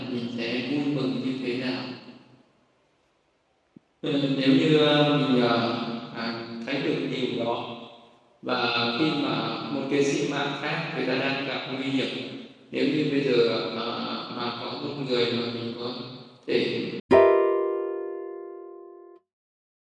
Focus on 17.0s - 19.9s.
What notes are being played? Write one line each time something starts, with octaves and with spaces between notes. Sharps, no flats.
F4 G4 A#4 B4 D#5 E5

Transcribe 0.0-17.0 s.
Mình sẽ vui mừng như thế nào? Ừ, nếu như ờ, mình ờ, à, thấy được điều đó và khi mà một cái sinh mạng khác người ta đang gặp nguy hiểm nếu như bây giờ mà, mà có một người mà mình có thể